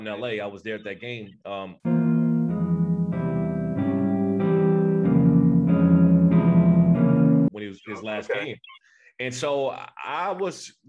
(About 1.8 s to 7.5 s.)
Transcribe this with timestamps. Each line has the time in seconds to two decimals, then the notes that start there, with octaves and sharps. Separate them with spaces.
1.85 E3 A#3 F4 C5
2.48 F2 E3 G#3
3.12 E2 C3 G3 C4 E4
3.75 G#2 G3 C#4 E4 G4
4.39 E3 G3 C4 G4
5.03 F2 C#3 E3 A#3
5.67 F2 E3 G#3 C#4
6.30 E2 C3 F3 G#3 E4
6.95 C#3 E3 A#3 C#4